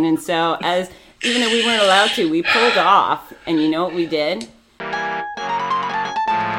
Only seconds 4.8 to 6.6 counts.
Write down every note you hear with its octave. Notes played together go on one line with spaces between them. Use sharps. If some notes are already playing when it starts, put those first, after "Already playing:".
Already playing: E3 G3 A#3
G#5
C#3 F#3 A#3 G#5
A#5
B5
C6
B5
G#5
A5
G#5
A5
A2 F3 G#3 A5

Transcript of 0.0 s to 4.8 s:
And so as even though we weren't allowed to, we pulled off. And you know what we did?